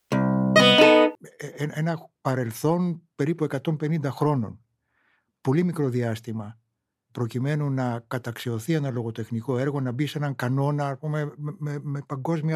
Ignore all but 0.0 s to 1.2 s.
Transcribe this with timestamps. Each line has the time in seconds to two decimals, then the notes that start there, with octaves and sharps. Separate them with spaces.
0.12 C2
0.56 B3 D#5
0.78 D#4 A4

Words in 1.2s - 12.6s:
ε, ένα παρελθόν περίπου 150 χρόνων πολύ μικρό διάστημα προκειμένου να καταξιωθεί ένα λογοτεχνικό έργο, να μπει σε έναν κανόνα πούμε, με, με, παγκόσμια